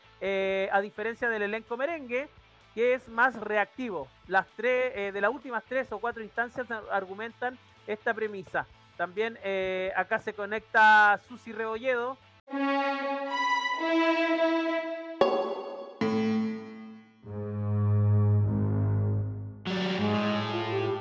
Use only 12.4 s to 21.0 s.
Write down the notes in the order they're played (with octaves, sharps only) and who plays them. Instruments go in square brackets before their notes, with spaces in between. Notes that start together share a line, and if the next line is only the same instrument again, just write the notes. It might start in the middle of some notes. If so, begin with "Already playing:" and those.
[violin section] C#4
B5
E4
E4
[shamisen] C#5
[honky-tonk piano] A2
[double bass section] G#2
G#1
[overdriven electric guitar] F#3 G3
[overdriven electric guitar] G#2 [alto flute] G#3
[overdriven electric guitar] A2
[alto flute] F4
G4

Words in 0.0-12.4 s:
a diferencia del elenco merengue, que es más reactivo. Las tres, de las últimas tres o cuatro instancias argumentan esta premisa. También eh, acá se conecta Susi Rebolledo.